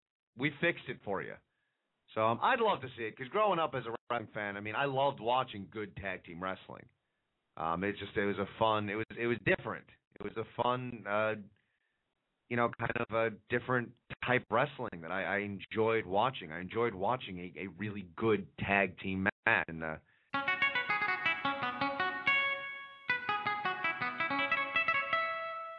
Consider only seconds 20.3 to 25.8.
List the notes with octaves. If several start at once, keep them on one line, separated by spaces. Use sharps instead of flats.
C#4
F#4
C#5
B4
G#4
G#4
F#4
E4
C#4
B3
C#4
F#4
C#5
B4
G#4
G#4
F#4
E4
B3
E4
C#4
E4
E5
C#5
E5
E5
C#5
E5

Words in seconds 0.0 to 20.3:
We fixed it for you. So um, I'd love to see it because growing up as a wrestling fan, I mean, I loved watching good tag team wrestling. Um, it's just it was a fun. It was it was different. It was a fun, uh, you know, kind of a different type wrestling that I, I enjoyed watching. I enjoyed watching a, a really good tag team match, and uh,